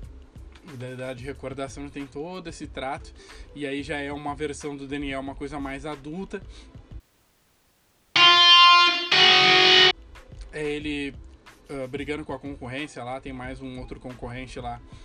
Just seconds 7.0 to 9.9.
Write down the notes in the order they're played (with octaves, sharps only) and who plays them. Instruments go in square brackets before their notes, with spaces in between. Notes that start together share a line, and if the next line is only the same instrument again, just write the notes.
[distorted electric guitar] F4
F#4 G#4